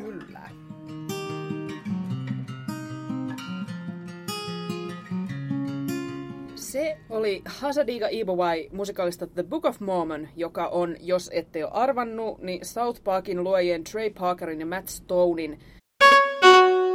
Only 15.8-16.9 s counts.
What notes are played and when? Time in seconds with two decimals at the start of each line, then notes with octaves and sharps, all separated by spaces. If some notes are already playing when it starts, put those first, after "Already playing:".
16.01 C#5
16.42 F#4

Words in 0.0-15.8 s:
Kyllä. Se oli Hasadiga Ibowai musikaalista The Book of Mormon, joka on, jos ette jo arvannut, niin South Parkin luojien Trey Parkerin ja Matt Stonein